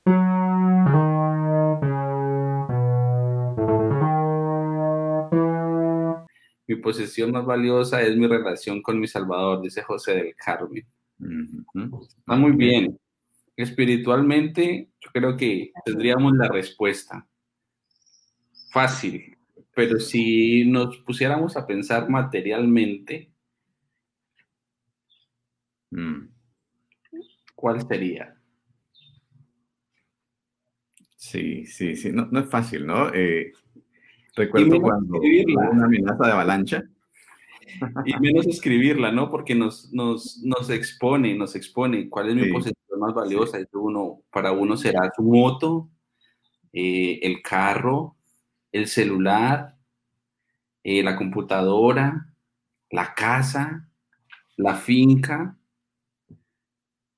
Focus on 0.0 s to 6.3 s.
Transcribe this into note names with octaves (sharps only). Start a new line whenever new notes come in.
F#3
C#3
D#3
C#3
B2
A2
A2
A2
C#3
D#3
E3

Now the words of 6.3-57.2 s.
Mi posesión más valiosa es mi relación con mi Salvador, dice José del Carmen. Está muy bien espiritualmente, yo creo que tendríamos la respuesta. Fácil. Pero si nos pusiéramos a pensar materialmente, ¿cuál sería? Sí, sí, sí, no, es fácil, ¿no? Eh, recuerdo cuando una amenaza de avalancha y menos escribirla, ¿no? Porque nos, nos, nos expone, nos expone cuál es mi posesión más valiosa. Uno, para uno será su moto, eh, el carro, el celular, eh, la computadora, la casa, la finca.